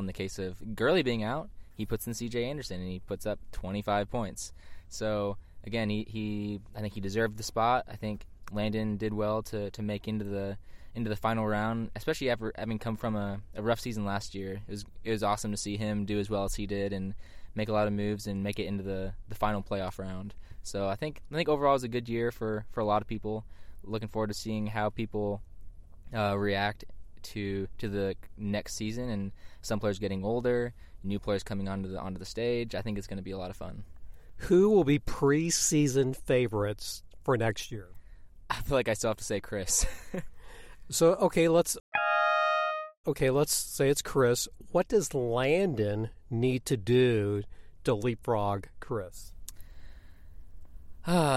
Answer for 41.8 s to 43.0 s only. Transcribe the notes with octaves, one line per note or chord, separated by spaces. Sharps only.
D#5 F5 G#5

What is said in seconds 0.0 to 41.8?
In the case of Gurley being out, he puts in C.J. Anderson and he puts up 25 points. So again, he, he I think he deserved the spot. I think Landon did well to, to make into the into the final round, especially after having come from a, a rough season last year. It was it was awesome to see him do as well as he did and make a lot of moves and make it into the, the final playoff round. So I think I think overall was a good year for, for a lot of people. Looking forward to seeing how people uh, react to to the next season and some players getting older, new players coming onto the onto the stage. I think it's going to be a lot of fun. Who will be preseason favorites for next year? I feel like I still have to say Chris. so okay, let's